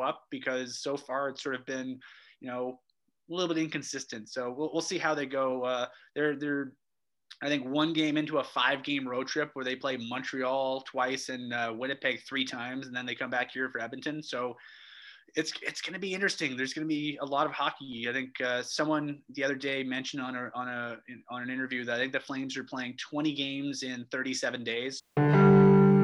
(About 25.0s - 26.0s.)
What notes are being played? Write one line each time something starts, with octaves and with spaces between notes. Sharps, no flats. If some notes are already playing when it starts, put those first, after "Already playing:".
D3
G3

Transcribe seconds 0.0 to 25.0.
up because so far it's sort of been you know a little bit inconsistent. So we'll we'll see how they go. Uh, they're they're I think one game into a five game road trip where they play Montreal twice and uh, Winnipeg three times, and then they come back here for Edmonton. So it's it's going to be interesting. There's going to be a lot of hockey. I think uh, someone the other day mentioned on a on a on an interview that I think the Flames are playing 20 games in 37 days.